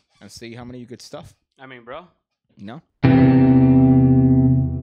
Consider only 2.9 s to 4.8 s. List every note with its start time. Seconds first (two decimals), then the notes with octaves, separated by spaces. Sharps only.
3.04 E2 C3 E3